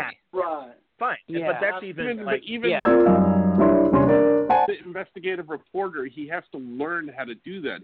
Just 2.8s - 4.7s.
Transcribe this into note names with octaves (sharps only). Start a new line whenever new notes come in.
C4 F4 A#4 D5 E6 G#6
F#2 G3 D#4 F5
C2 D4 E4 C#5 C6
D#1 C3 C#4 D4 C6
D4 A#4 D5
C5 F#5 G#5 A5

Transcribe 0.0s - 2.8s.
Yeah. Right. fine. Yeah. But that's even even, like, but even yeah.